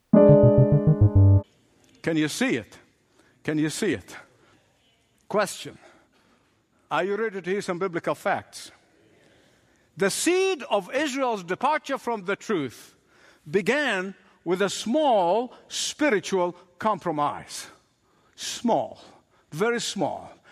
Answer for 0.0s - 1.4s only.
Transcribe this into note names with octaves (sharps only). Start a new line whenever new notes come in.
G#3 D4 G#4 D5
D3
B2
C3
D3
D#3
G#2
G2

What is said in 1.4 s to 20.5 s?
Can you see it? Can you see it? Question Are you ready to hear some biblical facts? The seed of Israel's departure from the truth began with a small spiritual compromise. Small, very small.